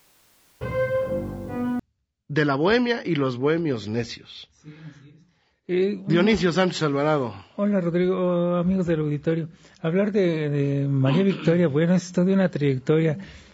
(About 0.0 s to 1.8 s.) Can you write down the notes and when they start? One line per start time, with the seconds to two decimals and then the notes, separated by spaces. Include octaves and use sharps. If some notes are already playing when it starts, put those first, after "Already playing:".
0.63 C5
1.03 G1
1.47 B3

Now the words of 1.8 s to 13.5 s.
de la Bohemia y los Bohemios Necios. Eh, Dionisio Sánchez Alvarado. Hola Rodrigo, amigos del auditorio. Hablar de, de María Victoria, bueno, es toda una trayectoria